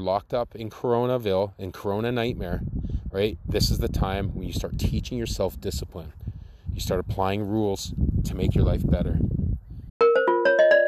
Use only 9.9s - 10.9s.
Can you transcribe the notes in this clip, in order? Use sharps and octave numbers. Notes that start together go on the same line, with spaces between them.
A#4
C5
F4
C#5
D#5
D5